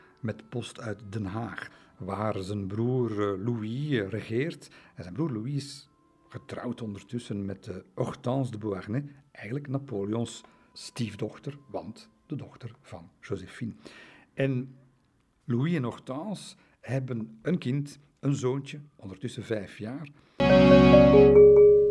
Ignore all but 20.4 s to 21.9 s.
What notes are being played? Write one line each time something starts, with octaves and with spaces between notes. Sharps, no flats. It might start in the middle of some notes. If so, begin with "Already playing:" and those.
Already playing: C#2 B2 F#3 C#4 F#4
C#5
C#5
D5
G#4
G#4
G#4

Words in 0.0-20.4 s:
met post uit Den Haag, waar zijn broer eh, Louis eh, regeert. En zijn broer Louis is getrouwd ondertussen met Hortense de Beauharnais, eigenlijk Napoleons stiefdochter, want de dochter van Josephine. En Louis en Hortense hebben een kind, een zoontje, ondertussen vijf jaar.